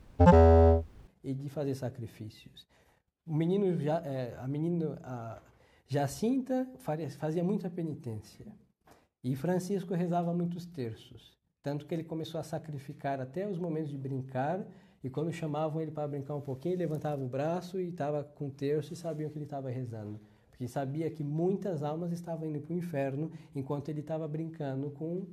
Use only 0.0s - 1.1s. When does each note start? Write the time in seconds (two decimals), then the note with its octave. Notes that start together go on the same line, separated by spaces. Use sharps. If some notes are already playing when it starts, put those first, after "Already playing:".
0.20 F2
0.26 F3
0.32 E2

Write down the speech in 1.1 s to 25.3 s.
e de fazer sacrifícios. O menino, é, a menina a Jacinta fazia muita penitência e Francisco rezava muitos terços, tanto que ele começou a sacrificar até os momentos de brincar e quando chamavam ele para brincar um pouquinho, ele levantava o braço e estava com terço e sabiam que ele estava rezando. Porque sabia que muitas almas estavam indo para o inferno enquanto ele estava brincando com